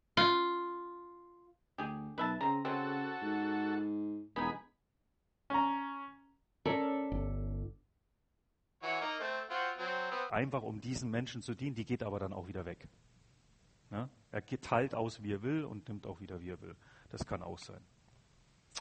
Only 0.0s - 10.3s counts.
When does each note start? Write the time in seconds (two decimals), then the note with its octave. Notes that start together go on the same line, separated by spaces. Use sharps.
0.17 F4
1.78 D2 G4 G#4
2.18 B1 B4 E5 A5
2.41 C#3 C4 A#5
2.65 C#3 C4 C#4 F#4 A4
3.22 G#2
4.36 E1 B3 D#4 G#4 B5
5.50 C#4 A#5
6.65 C#4 A4 A#4 D5 E5
7.12 G1
8.83 E3 F#4 C#5
9.01 A#3 D#4
9.20 A3 C4
9.50 C4 F4 F#4
9.78 F#3 C4
10.11 B3 C4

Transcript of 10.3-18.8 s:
Einfach um diesen Menschen zu dienen, die geht aber dann auch wieder weg. Ja? Er teilt aus, wie er will und nimmt auch wieder, wie er will. Das kann auch sein.